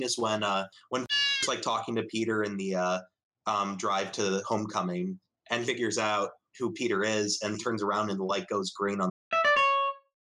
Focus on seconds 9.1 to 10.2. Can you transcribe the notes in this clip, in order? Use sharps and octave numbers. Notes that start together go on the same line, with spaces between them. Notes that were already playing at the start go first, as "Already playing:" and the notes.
E5
D5
C#5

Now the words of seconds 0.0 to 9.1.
is when uh when it's like talking to Peter in the uh um drive to the Homecoming and figures out who Peter is and turns around and the light goes green on